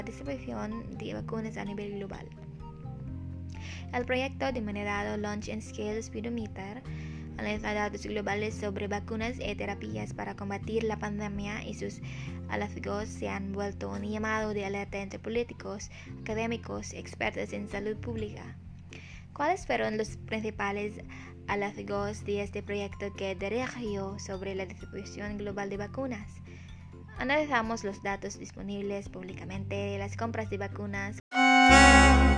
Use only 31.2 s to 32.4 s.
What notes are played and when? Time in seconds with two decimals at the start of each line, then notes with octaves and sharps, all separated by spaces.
31.34 C4 F#5
31.69 C#2 C#4